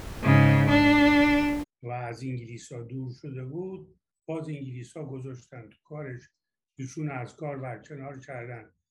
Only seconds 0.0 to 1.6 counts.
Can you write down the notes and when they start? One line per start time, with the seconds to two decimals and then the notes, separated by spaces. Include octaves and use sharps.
0.23 G#2 C#3
0.69 D4